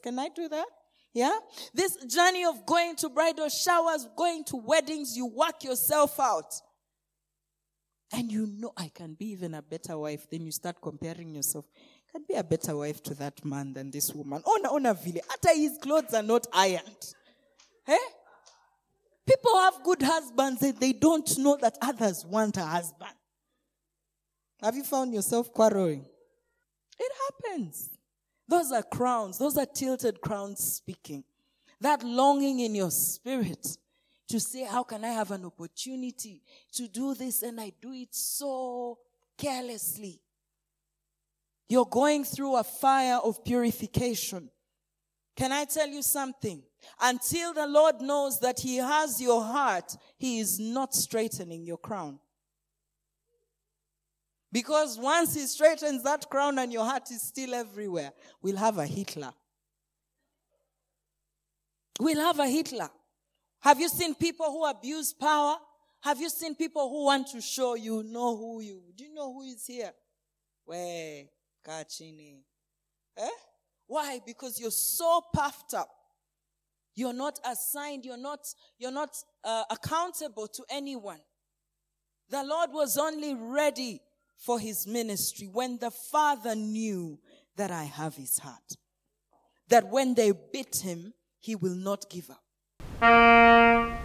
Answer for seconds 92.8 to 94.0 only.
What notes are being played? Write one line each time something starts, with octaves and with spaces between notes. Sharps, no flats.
A#3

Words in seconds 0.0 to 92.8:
Can I do that? Yeah? This journey of going to bridal showers, going to weddings, you work yourself out. And you know I can be even a better wife. Then you start comparing yourself I can be a better wife to that man than this woman. Ona ona vile. Hata his clothes are not ironed. Eh? People have good husbands and they don't know that others want a husband. Have you found yourself quarreling? It happens. Those are crowns. Those are tilted crowns speaking. That longing in your spirit to say, how can I have an opportunity to do this? And I do it so carelessly. You're going through a fire of purification. Can I tell you something? Until the Lord knows that He has your heart, He is not straightening your crown. Because once He straightens that crown and your heart is still everywhere, we'll have a Hitler. We'll have a Hitler. Have you seen people who abuse power? Have you seen people who want to show you know who you? Do you know who is here? Where? Kachini. Eh? Why? Because you're so puffed up. You're not assigned, you're not, you're not uh, accountable to anyone. The Lord was only ready for his ministry when the Father knew that I have his heart. That when they beat him, he will not give up.